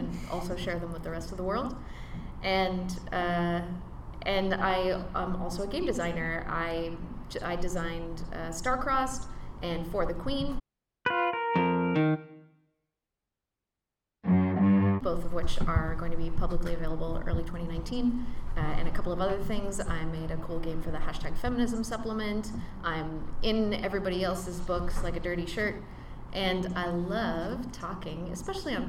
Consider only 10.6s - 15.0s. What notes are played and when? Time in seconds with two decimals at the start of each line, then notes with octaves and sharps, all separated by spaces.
11.06 F4 B4
11.33 A#4
11.56 F2
11.96 D#3
14.25 F#2
14.59 G2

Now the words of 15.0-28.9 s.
both of which are going to be publicly available early 2019, uh, and a couple of other things. I made a cool game for the hashtag feminism supplement. I'm in everybody else's books like a dirty shirt, and I love talking, especially on